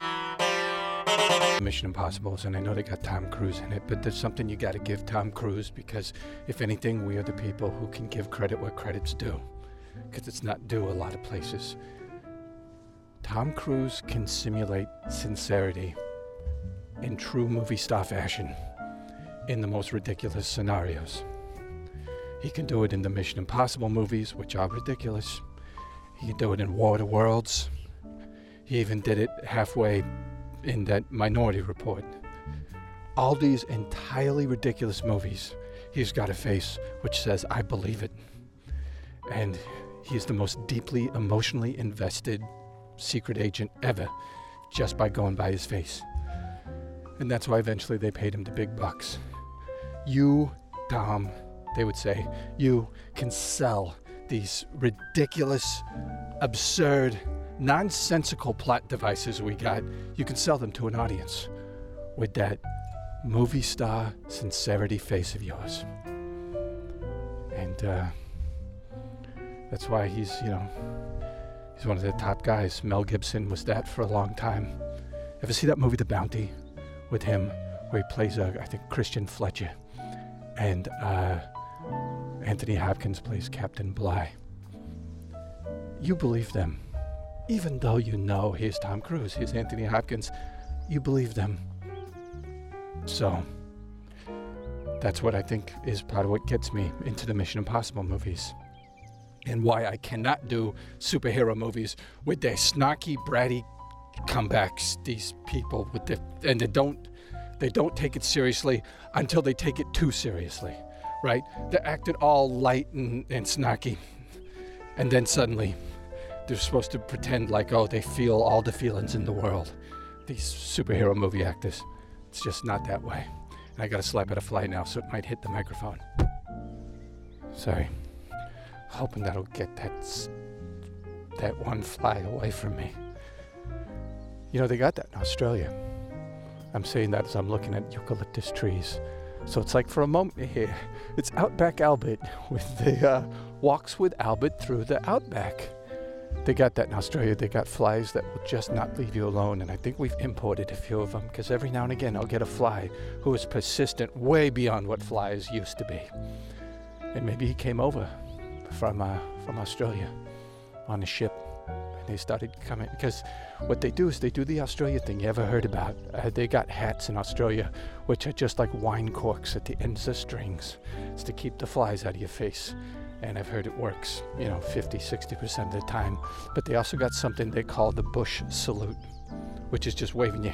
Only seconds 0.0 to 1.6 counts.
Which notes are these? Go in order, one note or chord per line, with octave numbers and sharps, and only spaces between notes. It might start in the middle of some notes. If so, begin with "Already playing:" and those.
Already playing: E3 F#3
F3 G3
F#3 G#3
F#3 G#3
F3 G3
F3 G3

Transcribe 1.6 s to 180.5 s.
Mission Impossibles, and I know they got Tom Cruise in it, but there's something you got to give Tom Cruise because, if anything, we are the people who can give credit where credit's due, because it's not due a lot of places. Tom Cruise can simulate sincerity in true movie star fashion in the most ridiculous scenarios. He can do it in the Mission Impossible movies, which are ridiculous. He can do it in War of the Worlds. He even did it halfway in that Minority Report. All these entirely ridiculous movies, he's got a face which says, I believe it. And he is the most deeply emotionally invested secret agent ever just by going by his face. And that's why eventually they paid him the big bucks. You, Tom, they would say, you can sell these ridiculous, absurd, nonsensical plot devices we got, you can sell them to an audience with that movie star sincerity face of yours. And uh, that's why he's, you know, he's one of the top guys. Mel Gibson was that for a long time. Ever see that movie, The Bounty, with him, where he plays, a, I think, Christian Fletcher, and uh, Anthony Hopkins plays Captain Bligh. You believe them even though you know he's Tom Cruise, he's Anthony Hopkins, you believe them. So that's what I think is part of what gets me into the Mission Impossible movies. And why I cannot do superhero movies with their snarky, bratty comebacks. These people with the and they don't they don't take it seriously until they take it too seriously, right? They're acting all light and, and snarky, and then suddenly they're supposed to pretend like, oh, they feel all the feelings in the world. These superhero movie actors. It's just not that way. And I gotta slap at a fly now, so it might hit the microphone. Sorry. Hoping that'll get that that one fly away from me. You know, they got that in Australia. I'm saying that as I'm looking at eucalyptus trees. So it's like for a moment here, it's Outback Albert with the uh, walks with Albert through the Outback. They got that in Australia. They got flies that will just not leave you alone. And I think we've imported a few of them because every now and again I'll get a fly who is persistent way beyond what flies used to be. And maybe he came over from, uh, from Australia on a ship and they started coming because what they do is they do the Australia thing you ever heard about. Uh, they got hats in Australia which are just like wine corks at the ends of strings. It's to keep the flies out of your face and I've heard it works, you know, 50, 60% of the time. But they also got something they call the bush salute, which is just waving your